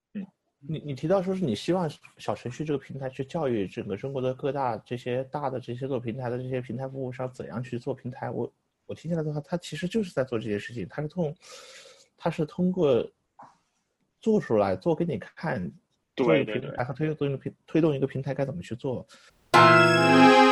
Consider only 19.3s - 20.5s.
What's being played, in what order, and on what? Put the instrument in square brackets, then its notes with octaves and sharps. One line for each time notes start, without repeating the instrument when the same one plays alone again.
[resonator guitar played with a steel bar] A#2 E3 F4 [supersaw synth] G#6 E7
[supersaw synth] C4 G#4 G5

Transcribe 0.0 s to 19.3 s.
嗯，你你提到说是你希望小程序这个平台去教育整个中国的各大这些大的这些做平台的这些平台服务商怎样去做平台。我我听起来的话，他其实就是在做这些事情，他是通，他是通过。做出来做给你看，对对对，然后推动一个平推动一个平台该怎么去做，